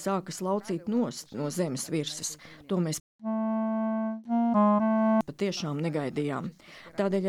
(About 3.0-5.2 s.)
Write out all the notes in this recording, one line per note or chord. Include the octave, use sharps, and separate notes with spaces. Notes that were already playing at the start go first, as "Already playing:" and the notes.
A3
A#3
G#3
A3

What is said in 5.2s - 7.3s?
patiešām negaidījām. Tādēļ